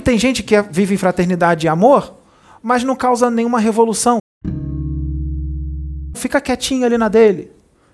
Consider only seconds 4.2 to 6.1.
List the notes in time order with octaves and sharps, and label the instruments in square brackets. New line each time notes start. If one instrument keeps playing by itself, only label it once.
[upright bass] C#2 D#3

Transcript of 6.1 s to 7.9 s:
fica quietinho ali na dele.